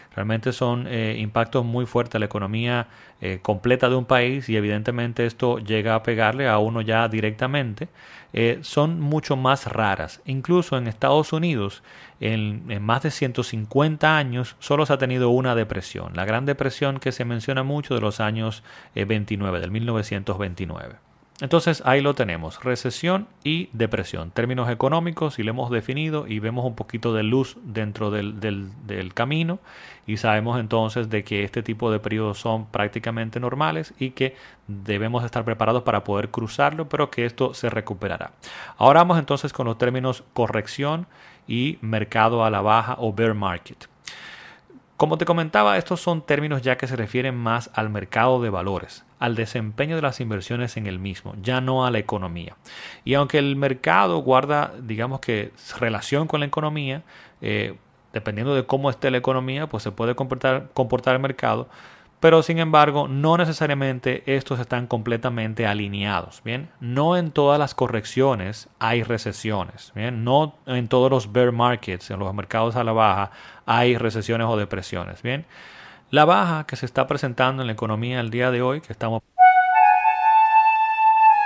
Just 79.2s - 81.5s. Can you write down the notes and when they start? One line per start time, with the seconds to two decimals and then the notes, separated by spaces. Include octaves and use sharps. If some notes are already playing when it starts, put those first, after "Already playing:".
79.38 F#5
79.59 F#5
79.71 A5
79.81 G#5
79.94 G#5
80.02 A5
81.16 A5
81.29 G#5